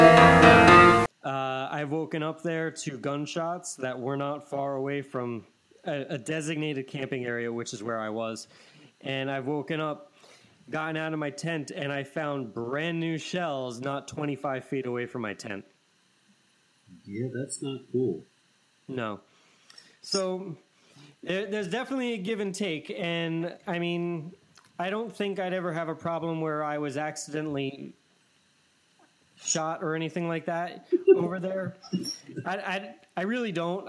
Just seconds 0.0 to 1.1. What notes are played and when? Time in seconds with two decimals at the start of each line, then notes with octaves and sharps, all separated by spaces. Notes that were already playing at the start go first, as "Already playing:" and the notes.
Already playing: E3 A#3
0.17 F2
0.42 A2 A#3
0.68 F3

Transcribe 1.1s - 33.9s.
Uh, I've woken up there to gunshots that were not far away from a, a designated camping area, which is where I was, and I've woken up, gotten out of my tent, and I found brand new shells not 25 feet away from my tent. Yeah, that's not cool. No. So there, there's definitely a give and take, and I mean, I don't think I'd ever have a problem where I was accidentally shot or anything like that over there. I, I, really don't.